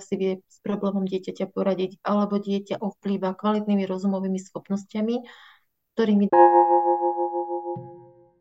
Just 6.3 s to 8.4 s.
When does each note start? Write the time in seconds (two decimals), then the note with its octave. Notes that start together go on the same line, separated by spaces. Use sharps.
6.33 F4 C5 G#5 A#5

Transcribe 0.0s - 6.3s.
si vie s problémom dieťaťa poradiť, alebo dieťa ovplýva kvalitnými rozumovými schopnosťami, ktorými